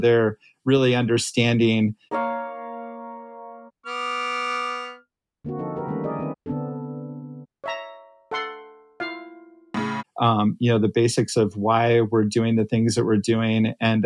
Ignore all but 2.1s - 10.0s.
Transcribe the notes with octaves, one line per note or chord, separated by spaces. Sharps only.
A#3 A#4 C#5 F5
B3 D6 F6
D3 A#3 C4 F#4
F3 D#4 A4
G4 A#4 B4
D#3 G3 A3 A#3 C#4
E4 G#4 A#4 D5 D#5
D#3 C4 B4
D3 B3 C4 D4 A4
C#5 E5 A#5
A4 F#5 C6
E4 F4 F5
A2 C#3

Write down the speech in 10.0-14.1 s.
um, you know, the basics of why we're doing the things that we're doing, and